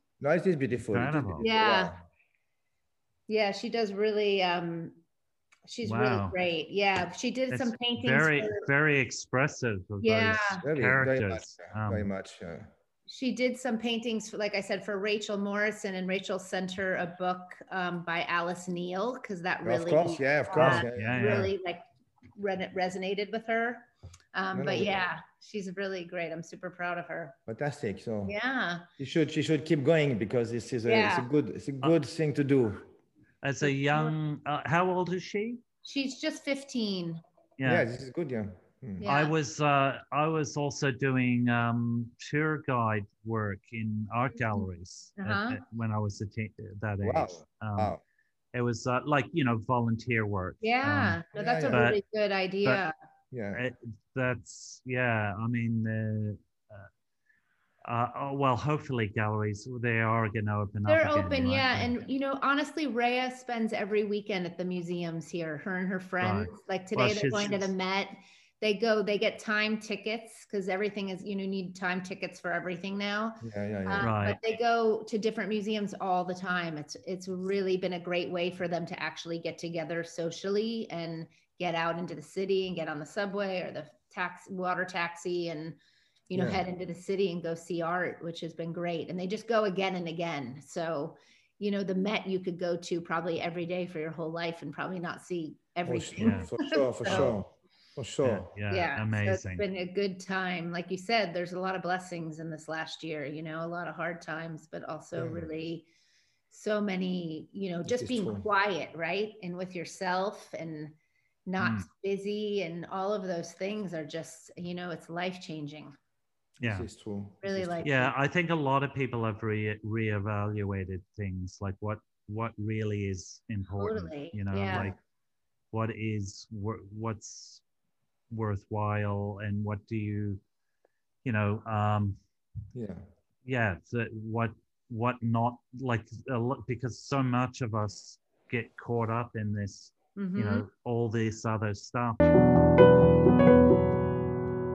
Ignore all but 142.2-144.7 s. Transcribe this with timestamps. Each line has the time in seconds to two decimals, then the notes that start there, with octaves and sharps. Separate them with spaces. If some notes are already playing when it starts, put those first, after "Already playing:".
Already playing: E2 D4
142.33 B2 F#3 B3
142.55 E2 D4
142.78 B2 F#3 B3 B4
143.02 E2
143.24 B2 F#3 B3
143.39 C#5
143.47 E2 B4
143.70 B2 F#3 B3